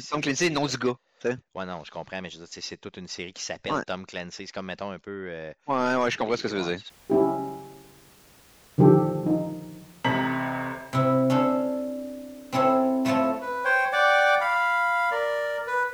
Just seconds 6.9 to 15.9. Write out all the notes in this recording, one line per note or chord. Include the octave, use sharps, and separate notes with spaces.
C#4 E4 G4
D3 D#3 F3 G4 A4
F3 D#4
A1 C3 A#5 B6 F#7
C3 E4
C#4 D4 A4 C5
C4 C#4 E4 A4 C#5
F3 A3 E4 F4 C#5 A5
B4
C5 C#5 G5
D5 F#5 G5 D6
F5 B5
A#4 D5
B4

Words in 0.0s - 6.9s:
Tom Clancy, c'est le nom du gars. tu sais. Ouais, non, je comprends, mais je veux dire, tu sais, c'est toute une série qui s'appelle Ouais. Tom Clancy. C'est comme, mettons, un peu... euh, Ouais, ouais, je comprends ce que ça veut ouais, dire.